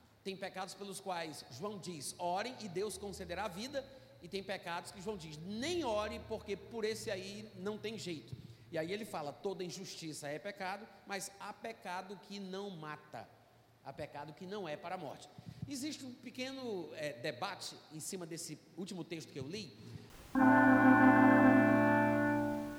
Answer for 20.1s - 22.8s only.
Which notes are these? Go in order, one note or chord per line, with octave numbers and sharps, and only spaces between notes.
A#2 A3 C4 D4